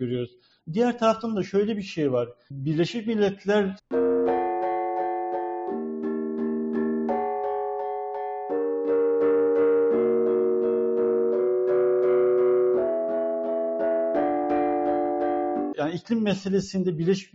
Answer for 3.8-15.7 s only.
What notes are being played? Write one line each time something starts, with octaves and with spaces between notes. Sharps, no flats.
C4 F4 A#4 D#5
F4 A4 C#5 F#5 A5
F4 A4 C#5 F#5 A5
F4 A4 C#5 F#5 A5
F4 A4 C#5 F#5 A5
A#3 D#4 G4
A#3 D#4 G4
A#3 D#4 G4
A#3 D#4 G4
G#4 C#5 F#5 A5
G#4 C#5 F#5 A5
G#4 C#5 F#5 A5
G#4 C#5 F#5 A5
D4 G4 A#4 C#5
D4 G4 A#4 C#5
D4 G4 A#4 C#5
D4 G4 A#4 C#5
A#3 D#4 F#4 A#4 D#5
A#3 D#4 F#4 A#4 D#5
A#3 D#4 F#4 A#4 D#5
A#3 D#4 F#4 A#4 D#5
F#4 B4 D5
F#4 B4 D5
F#4 B4 D5
F#4 B4 D5
B3 E4 G#4 C#5 E5
B3 E4 G#4 C#5 E5
B3 E4 G#4 C#5 E5
B3 E4 G#4 C#5 E5
D4 F4 A4 D5 F#5
D4 F4 A4 D5 F#5
D4 F4 A4 D5 F#5
D4 F4 A4 D5 F#5
B3 D4 G4